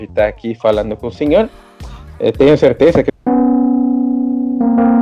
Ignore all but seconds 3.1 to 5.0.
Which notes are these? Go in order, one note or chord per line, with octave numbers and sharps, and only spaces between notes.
B3 C#4
A#3 C4
A#3 C4